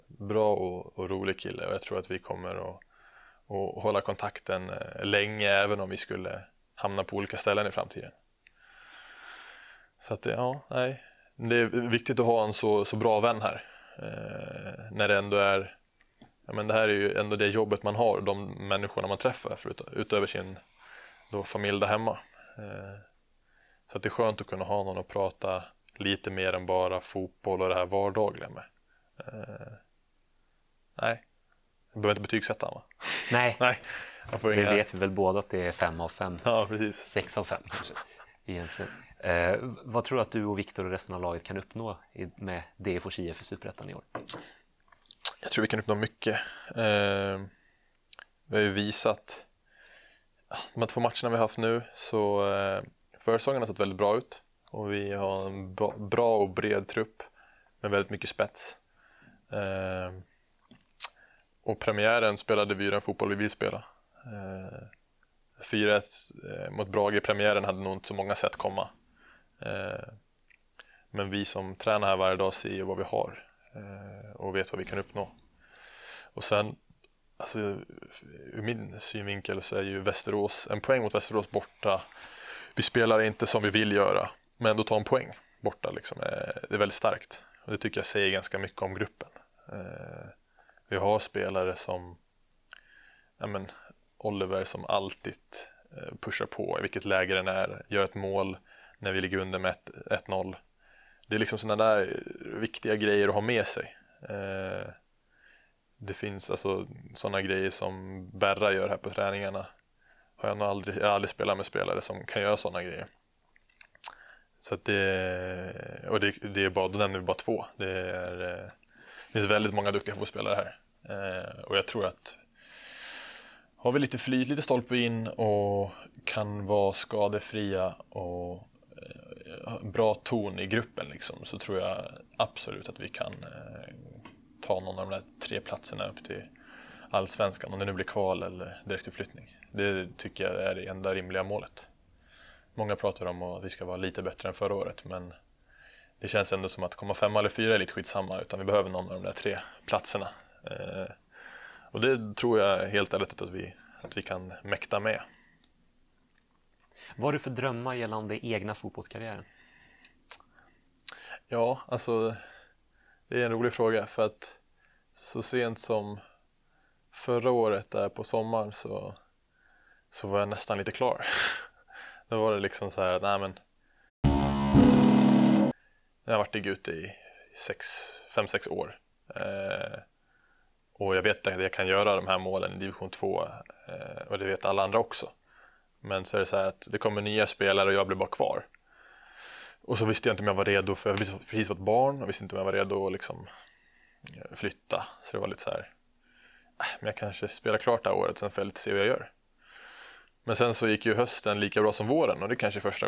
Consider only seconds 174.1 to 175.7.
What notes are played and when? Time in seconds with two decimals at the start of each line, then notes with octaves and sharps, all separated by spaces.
174.24 C#2
174.75 C#3 G#3 B3